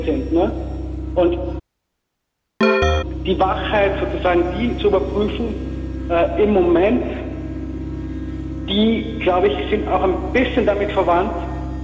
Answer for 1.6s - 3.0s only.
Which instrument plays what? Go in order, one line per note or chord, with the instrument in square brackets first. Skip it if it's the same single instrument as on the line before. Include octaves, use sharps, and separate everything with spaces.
[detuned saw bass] A3 [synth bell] G4 C5
[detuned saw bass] D#2 [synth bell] C5 F5 E6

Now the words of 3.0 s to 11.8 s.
die Wachheit sozusagen, die zu überprüfen äh, im Moment, die, glaube ich, sind auch ein bisschen damit verwandt,